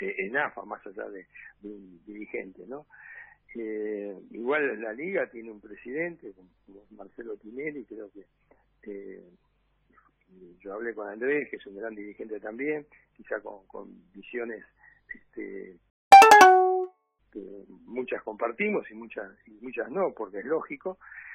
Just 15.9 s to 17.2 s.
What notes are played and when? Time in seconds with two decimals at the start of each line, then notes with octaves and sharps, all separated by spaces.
16.12 G5
16.22 A4
16.31 G#4
16.41 F#4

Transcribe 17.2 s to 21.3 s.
que muchas compartimos y muchas y muchas no, porque es lógico,